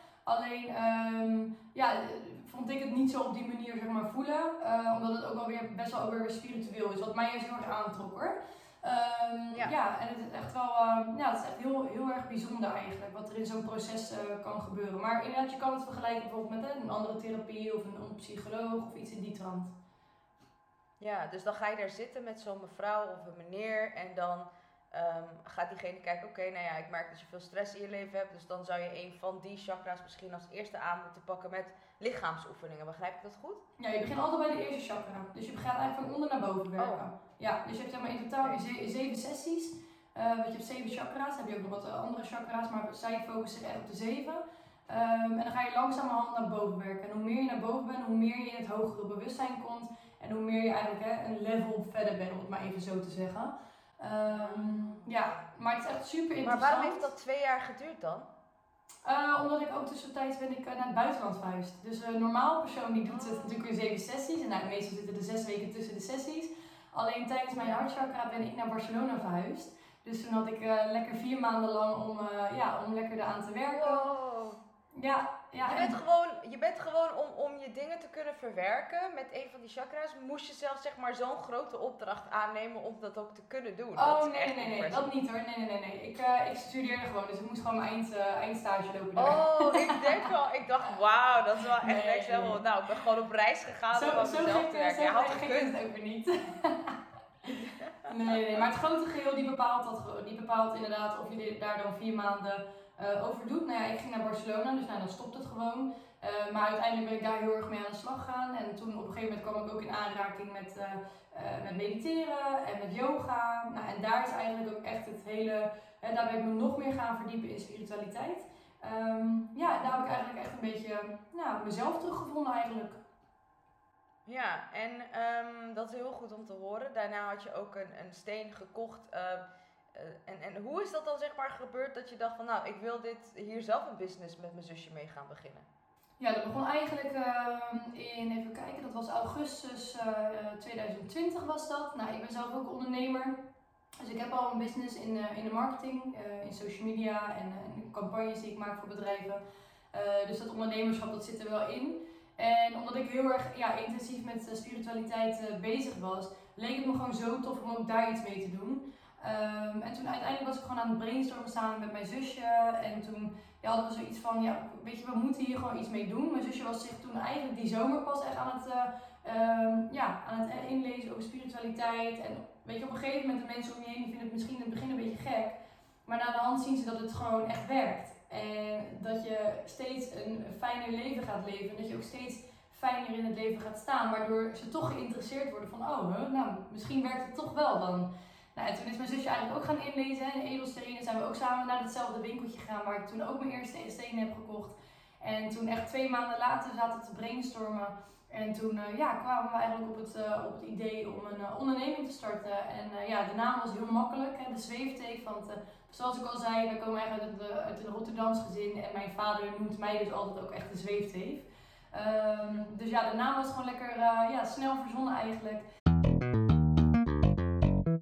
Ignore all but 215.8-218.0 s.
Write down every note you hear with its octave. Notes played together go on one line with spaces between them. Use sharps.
E2
E1
B2
A2
D#2
D#2
A#3
D2
G1
F2
F#1
E3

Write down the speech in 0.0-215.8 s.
Alleen, ehm, ja, vond ik het niet zo op die manier zeg maar, voelen. eh, omdat het ook wel weer best wel ook weer spiritueel is. Wat mij juist heel erg aantrok hoor. Ehm, Ja. ja. en het is echt wel, ehm, ja, het is echt heel, heel erg bijzonder eigenlijk. Wat er in zo'n proces eh, kan gebeuren. Maar inderdaad, je kan het vergelijken bijvoorbeeld met een andere therapie of een, een psycholoog of iets in die trant. Ja, dus dan ga je daar zitten met zo'n mevrouw of een meneer en dan ehm, gaat diegene kijken, oké, nou ja, ik merk dat je veel stress in je leven hebt, dus dan zou je een van die chakra's misschien als eerste aan moeten pakken met lichaamsoefeningen. Begrijp ik dat goed? Ja, je begint altijd bij de eerste chakra. Dus je gaat eigenlijk van onder naar boven werken. Ja, dus je hebt zeg maar in totaal ze- zeven sessies. Eh, want je hebt zeven chakra's. Dan heb je ook nog wat andere chakra's, maar zij focussen zich echt op de zeven. Ehm, en dan ga je langzamerhand naar boven werken. En hoe meer je naar boven bent, hoe meer je in het hogere bewustzijn komt. En hoe meer je eigenlijk hè, een level verder bent, om het maar even zo te zeggen. Ehm, ja, maar het is echt super Maar interessant. waarom heeft dat twee jaar geduurd dan? Eh, omdat ik ook tussentijds ben ik eh, naar het buitenland verhuisd. Dus een normaal persoon die doet het natuurlijk weer zeven sessies. En nou, meestal zitten er zes weken tussen de sessies. Alleen tijdens mijn hartchakra ben ik naar Barcelona verhuisd. Dus toen had ik eh, lekker vier maanden lang om, ja, om lekker eraan te werken. Wow. Ja, ja. Je en- bent gewoon, je bent gewoon om, om je dingen te kunnen verwerken met een van die chakra's, moest je zelf zeg maar zo'n grote opdracht aannemen om dat ook te kunnen doen. dat Oh is nee, nee, nee, dat niet hoor. Nee, nee, nee. nee. Ik, eh, ik studeerde gewoon, dus ik moest gewoon mijn eind, eh, eindstage lopen daar. Oh, ik denk wel, ik dacht wauw, dat is wel echt Nee. next level. Nou, ik ben gewoon op reis gegaan om zo, aan zo mezelf te werken. zo Ja, had gekund. het ook weer niet. nee, nee, maar het grote geheel die bepaalt dat. Die bepaalt inderdaad of je daar dan vier maanden eh, over doet. Nou ja, ik ging naar Barcelona, dus nou, dan stopt het gewoon. Eh, maar uiteindelijk ben ik daar heel erg mee aan de slag gegaan. En toen op een gegeven moment kwam ik ook in aanraking met, eh, met mediteren en met yoga. Nou, en daar is eigenlijk ook echt het hele... Hè, daar ben ik me nog meer gaan verdiepen in spiritualiteit. Ehm, ja, daar heb ik eigenlijk echt een beetje nou, mezelf teruggevonden eigenlijk. Ja, en ehm, dat is heel goed om te horen. Daarna had je ook een, een steen gekocht. En, en hoe is dat dan zeg maar gebeurd dat je dacht van nou, ik wil dit hier zelf een business met mijn zusje mee gaan beginnen? Ja, dat begon eigenlijk ehm, in, even kijken, dat was augustus eh, 2020 was dat. Nou, ik ben zelf ook ondernemer. Dus ik heb al een business in, de- in de marketing, eh, in social media en, eh, campagnes die ik maak voor bedrijven. Eh, dus dat ondernemerschap, dat zit er wel in. En omdat ik heel erg ja, intensief met eh, spiritualiteit eh, bezig was, leek het me gewoon zo tof om ook daar iets mee te doen. Ehm, en toen uiteindelijk was ik gewoon aan het brainstormen samen met mijn zusje. En toen ja, hadden we zoiets van, ja, weet je, we moeten hier gewoon iets mee doen. Mijn zusje was zich toen eigenlijk die zomer pas echt aan het, eh, ehm, ja, aan het inlezen over spiritualiteit. En weet je, op een gegeven moment de mensen om je heen vinden het misschien in het begin een beetje gek. Maar na de hand zien ze dat het gewoon echt werkt. En dat je steeds een fijner leven gaat leven. En dat je ook steeds fijner in het leven gaat staan. Waardoor ze toch geïnteresseerd worden van, oh, nou, misschien werkt het toch wel dan. Nou, en toen is mijn zusje eigenlijk ook gaan inlezen. En edelstenen zijn we ook samen naar datzelfde winkeltje gegaan waar ik toen ook mijn eerste stenen heb gekocht. En toen echt twee maanden later zaten we te brainstormen. En toen eh, ja, kwamen we eigenlijk op het, eh, op het idee om een eh, onderneming te starten. En ja, de naam was heel makkelijk, hè, de zweefteef. Want zoals ik al zei, we komen eigenlijk uit, een Rotterdams gezin. En mijn vader noemt mij dus altijd ook echt de zweefteef. Ehm, dus ja, de naam was gewoon lekker ja, snel verzonnen eigenlijk.